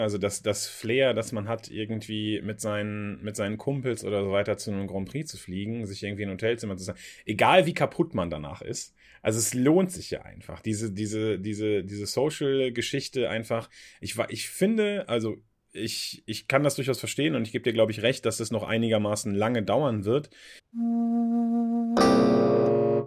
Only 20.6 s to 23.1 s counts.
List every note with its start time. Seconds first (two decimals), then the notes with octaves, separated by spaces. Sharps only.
20.74 A#3
21.97 C2 A#2 C#3 G4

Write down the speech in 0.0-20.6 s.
Also das, das Flair, das man hat, irgendwie mit seinen, mit seinen Kumpels oder so weiter zu einem Grand Prix zu fliegen, sich irgendwie in ein Hotelzimmer zu sagen, egal wie kaputt man danach ist. Also es lohnt sich ja einfach. Diese, diese, diese, diese Social-Geschichte einfach. Ich war, ich finde, also ich, ich kann das durchaus verstehen und ich gebe dir, glaube ich, recht, dass es noch einigermaßen lange dauern wird.